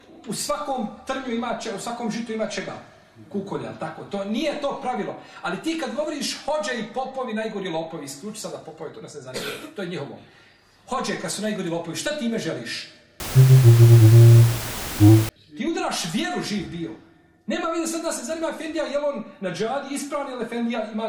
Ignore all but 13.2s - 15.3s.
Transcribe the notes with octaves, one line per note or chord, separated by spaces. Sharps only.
C3
C3
A#2
A#2
A#2
A2
A#2
G#2
A2